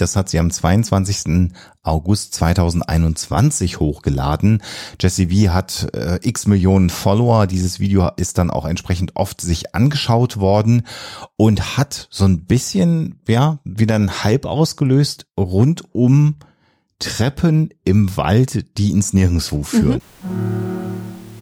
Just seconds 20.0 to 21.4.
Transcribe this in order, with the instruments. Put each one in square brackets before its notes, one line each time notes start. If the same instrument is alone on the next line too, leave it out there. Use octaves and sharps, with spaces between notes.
[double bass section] A2 F#3